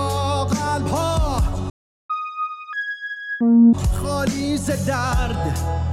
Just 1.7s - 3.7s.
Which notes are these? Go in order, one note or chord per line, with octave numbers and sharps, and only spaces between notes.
D#6
G#6
A#3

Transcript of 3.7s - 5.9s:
خالی درد.